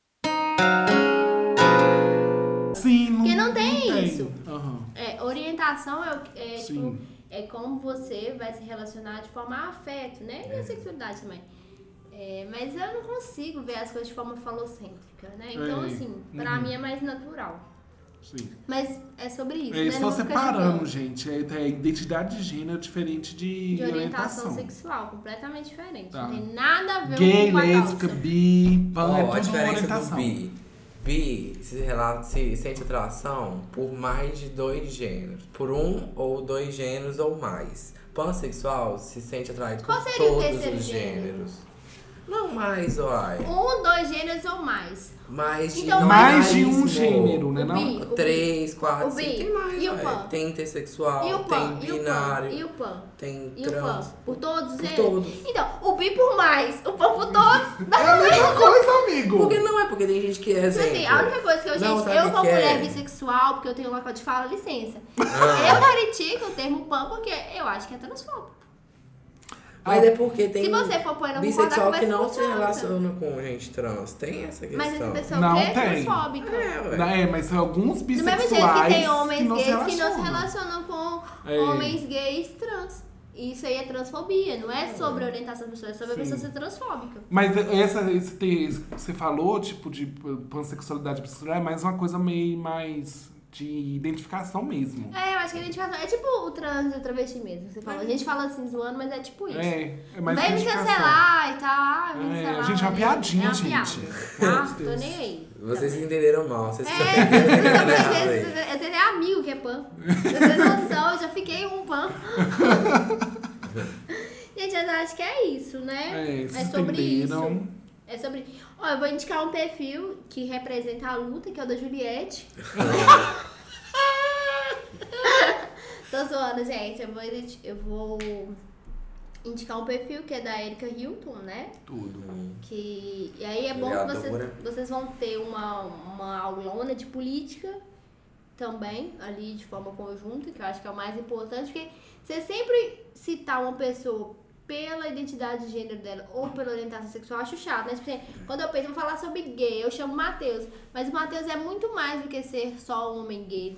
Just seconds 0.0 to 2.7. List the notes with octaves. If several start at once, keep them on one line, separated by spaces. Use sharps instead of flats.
D#4
F#3 F5
G#3 C#4
B2 F3 D4 G#4 B4 A#5
D4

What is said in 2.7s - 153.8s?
Sim, não, Porque não tem isso. Aham. É, orientação é, é tipo, é como você vai se relacionar de forma a afeto, né? E a sexualidade também. É, mas eu não consigo ver as coisas de forma falocêntrica, né? Então, É. assim, pra Uhum. mim é mais natural. Sim. Mas é sobre isso, É, né? só julgando. gente. É, é identidade de gênero diferente de, De orientação orientação. sexual, completamente diferente. Tá. Não tem nada a ver Gay, com a lésbica, bi, pan, Ó, é a tudo diferença orientação. do bi. Bi se, rela- se sente atração por mais de dois gêneros. Por um ou dois gêneros ou mais. Pansexual se sente atraído Qual por seria o todos terceiro os gênero? Não mais, uai. Um, dois gêneros ou mais. Mais de Então, Mais de um gênero, né? O Não? bi. Três, quatro, O cinco. bi. Tem mais, E o pan? Tem intersexual, E o pan? tem binário, E o pan? tem E o trans. pan? Por todos os Por gêneros? todos. Então, o bi por mais, o pan por todos. É a mesma coisa, amigo. Porque não é, porque tem gente que é Tipo exemplo. assim, a única coisa que eu, Não, gente, eu como é? mulher bissexual, porque eu tenho local de fala, licença. Ah. Eu critico o termo pan porque eu acho que é transfóbico. Mas é porque tem Se você for pôr não bissexual que não se relaciona com gente trans. Tem essa questão. Mas essa pessoa Não que é tem. transfóbica. É, ué. É, mas são alguns Do bissexuais mesmo jeito que tem homens não se gays que não se relacionam. com É. homens gays trans. Isso aí é transfobia, não é sobre a orientação da pessoa, é sobre a Sim. pessoa ser transfóbica. Mas essa, esse te- esse que você falou, tipo, de pansexualidade bissexual, é mais uma coisa meio mais de identificação mesmo. É, eu acho que a fala. É tipo o trans e o travesti mesmo. Você fala. A gente fala assim zoando, mas é tipo isso. É, é mais Vem me identificação. cancelar e tal. Ah, É, cancelar. gente, é uma piadinha, é uma gente. Piada. Ah, tô nem aí. Vocês Também. entenderam mal. Vocês É, estão eu tenho- aí. eu tenho amigo que é pan. Eu tenho noção, eu já fiquei um pan. Gente, eu acho que é isso, né? É, vocês sobre entenderam. isso. É sobre. Ó, eu vou indicar um perfil que representa a luta, que é o da Juliette. Tô zoando, gente. Eu vou, eu vou indicar um perfil que é da Erika Hilton, né? Tudo. Que, e aí é bom que vocês, vocês vão ter uma, uma aulona de política também, ali de forma conjunta, que eu acho que é o mais importante, porque você sempre citar uma pessoa pela identidade de gênero dela ou pela orientação sexual, acho chato, né? Tipo assim, quando eu penso, vou falar sobre gay, eu chamo Matheus. Mas o Matheus é muito mais do que ser só um homem gay.